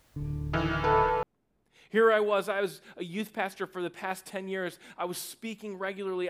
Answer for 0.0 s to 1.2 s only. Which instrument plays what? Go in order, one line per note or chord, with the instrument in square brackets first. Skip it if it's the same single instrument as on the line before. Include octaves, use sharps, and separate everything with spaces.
[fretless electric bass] D1 D3
[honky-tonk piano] D#3 E3
[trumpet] A4 [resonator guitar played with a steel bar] B4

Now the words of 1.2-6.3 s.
Here I was, I was a youth pastor for the past 10 years. I was speaking regularly.